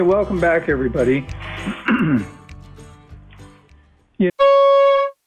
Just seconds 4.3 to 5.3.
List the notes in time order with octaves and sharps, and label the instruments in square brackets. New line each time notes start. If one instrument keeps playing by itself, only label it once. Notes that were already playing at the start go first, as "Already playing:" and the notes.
[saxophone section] C#5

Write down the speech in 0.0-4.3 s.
welcome back, everybody. you